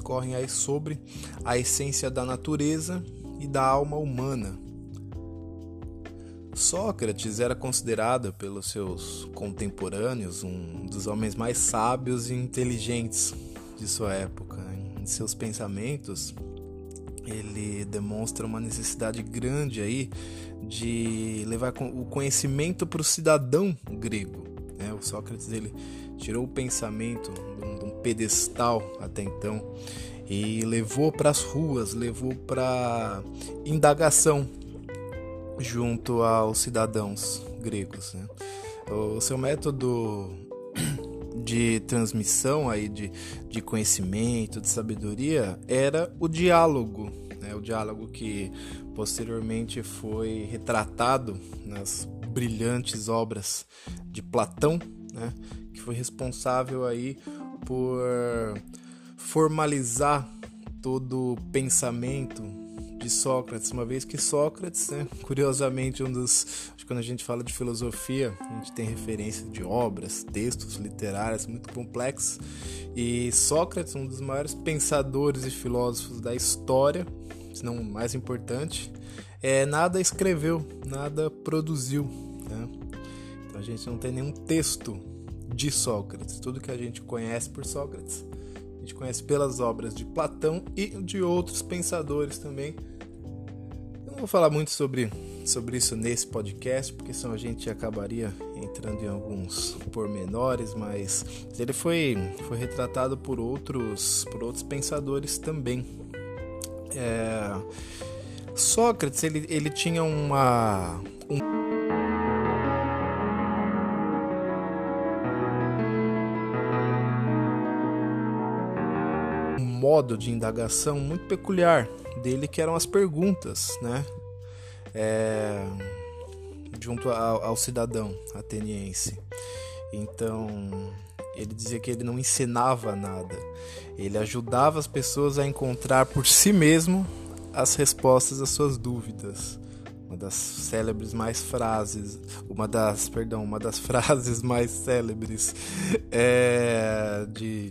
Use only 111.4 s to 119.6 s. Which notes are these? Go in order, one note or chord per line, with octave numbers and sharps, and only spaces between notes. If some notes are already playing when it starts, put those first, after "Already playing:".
Already playing: A3 D#4
A3
A3
E2
A3
B2
E2
C#4
C#4
F#2
G#3
F#2
G#3
F#2
D#3
C#4
F#3
E4
C#4
C#4
E4
B2
B2
E4
A3
E4
E4
E4
B2
B2
B2
A3
D#4
B2
D#4
B2
A3
A4
B2
F#3
D#2
D#2
D#2
D#2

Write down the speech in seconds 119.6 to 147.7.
modo de indagação muito peculiar dele, que eram as perguntas, né? É, junto ao, ao cidadão ateniense. Então, ele dizia que ele não ensinava nada, ele ajudava as pessoas a encontrar por si mesmo as respostas às suas dúvidas. Uma das célebres mais frases, uma das, perdão, uma das frases mais célebres é, de,